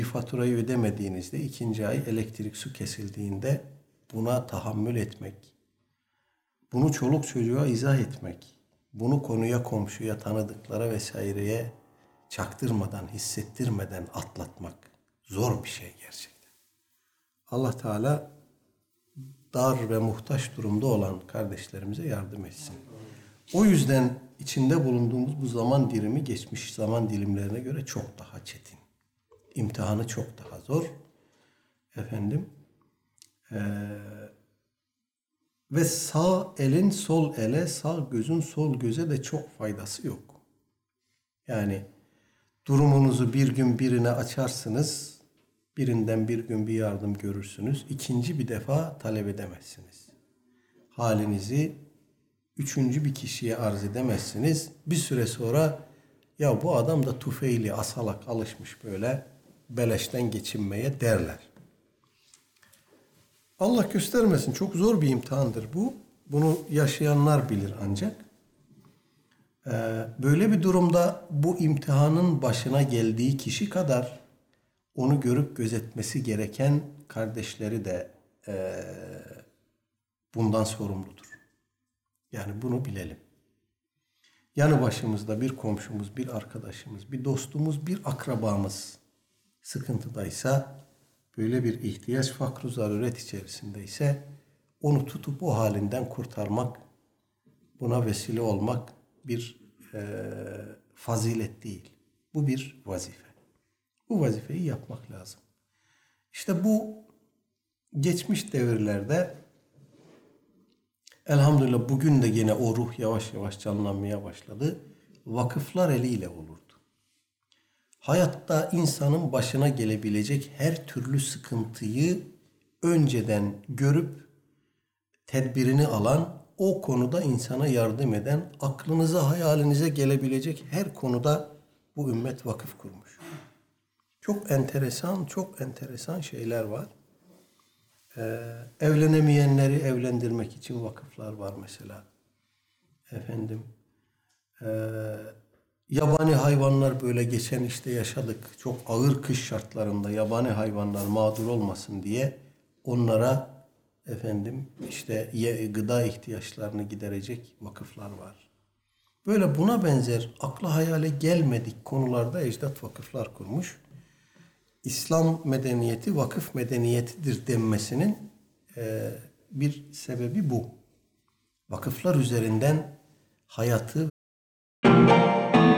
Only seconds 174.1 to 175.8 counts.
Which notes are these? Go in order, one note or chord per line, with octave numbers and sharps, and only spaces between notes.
C3 E3 F3 G3 A#3
A#4 C5 D5 F5 F#5 A#5
C#2 E3 A3 B3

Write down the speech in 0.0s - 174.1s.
bir faturayı ödemediğinizde ikinci ay elektrik su kesildiğinde buna tahammül etmek, bunu çoluk çocuğa izah etmek, bunu konuya komşuya tanıdıklara vesaireye çaktırmadan, hissettirmeden atlatmak zor bir şey gerçekten. Allah Teala dar ve muhtaç durumda olan kardeşlerimize yardım etsin. O yüzden içinde bulunduğumuz bu zaman dilimi geçmiş zaman dilimlerine göre çok daha çetin. İmtihanı çok daha zor. Efendim ee, ve sağ elin sol ele, sağ gözün sol göze de çok faydası yok. Yani durumunuzu bir gün birine açarsınız, birinden bir gün bir yardım görürsünüz. ikinci bir defa talep edemezsiniz. Halinizi üçüncü bir kişiye arz edemezsiniz. Bir süre sonra ya bu adam da tufeyli, asalak alışmış böyle beleşten geçinmeye derler. Allah göstermesin çok zor bir imtihandır bu. Bunu yaşayanlar bilir ancak. Ee, böyle bir durumda bu imtihanın başına geldiği kişi kadar onu görüp gözetmesi gereken kardeşleri de e, bundan sorumludur. Yani bunu bilelim. Yanı başımızda bir komşumuz, bir arkadaşımız, bir dostumuz, bir akrabamız sıkıntıdaysa, böyle bir ihtiyaç fakru zaruret içerisindeyse onu tutup o halinden kurtarmak, buna vesile olmak bir e, fazilet değil. Bu bir vazife. Bu vazifeyi yapmak lazım. İşte bu geçmiş devirlerde elhamdülillah bugün de yine o ruh yavaş yavaş canlanmaya başladı. Vakıflar eliyle olurdu. Hayatta insanın başına gelebilecek her türlü sıkıntıyı önceden görüp tedbirini alan, o konuda insana yardım eden, aklınıza, hayalinize gelebilecek her konuda bu ümmet vakıf kurmuş. Çok enteresan, çok enteresan şeyler var. Ee, evlenemeyenleri evlendirmek için vakıflar var mesela. Efendim, e, yabani hayvanlar böyle geçen işte yaşadık. Çok ağır kış şartlarında yabani hayvanlar mağdur olmasın diye onlara efendim işte gıda ihtiyaçlarını giderecek vakıflar var. Böyle buna benzer akla hayale gelmedik konularda ecdat vakıflar kurmuş. İslam medeniyeti vakıf medeniyetidir denmesinin e, bir sebebi bu. Vakıflar üzerinden hayatı